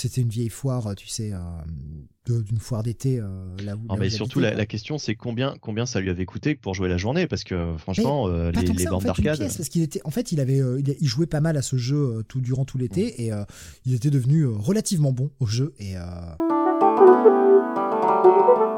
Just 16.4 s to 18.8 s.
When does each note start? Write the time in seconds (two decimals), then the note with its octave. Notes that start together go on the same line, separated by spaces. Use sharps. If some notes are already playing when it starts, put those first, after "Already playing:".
Already playing: E4
16.50 D4
16.65 F#4
16.81 A3 G4
16.97 B3 G4
17.05 F#4
17.07 B3
17.13 C#4
17.24 A4
17.28 G4
17.76 G3
17.92 A3
18.02 F#3
18.08 G3
18.24 F#3 F#4
18.36 G4
18.39 G3
18.47 B4
18.56 A3 A4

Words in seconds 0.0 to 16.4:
C'était une vieille foire, tu sais, euh, d'une foire d'été là où. Non, mais surtout la, la, question, c'est combien, combien ça lui avait coûté pour jouer la journée, parce que franchement, les, les bandes d'arcade. Parce qu'il était, en fait, il avait, il, jouait pas mal à ce jeu tout durant tout l'été et il était devenu relativement bon au jeu et.